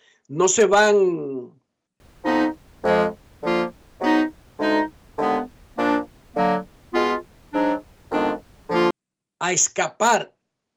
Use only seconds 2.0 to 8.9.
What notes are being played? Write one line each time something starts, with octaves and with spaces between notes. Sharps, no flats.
F2 F3 B3 D#4
F2 F3 G#3
D3 F3 A#3 F4
G#2 F#3 B3 D#4
D2 D3 G#3 D#4
D#2 D3 G#3 B3
A#2 F3 A#3 D4
D3 F#3 A#3
B2 G#3 B3 F4
G#2 F#3 D4
F2 D#3 G#3 B3 D4
D3 F3 A#3 F4